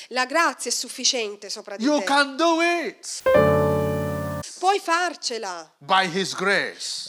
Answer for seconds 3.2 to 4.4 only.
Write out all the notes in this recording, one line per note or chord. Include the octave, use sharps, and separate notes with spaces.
C5
F#2 D3 A3 D5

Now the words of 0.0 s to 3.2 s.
La grazia è sufficiente sopra di You can do it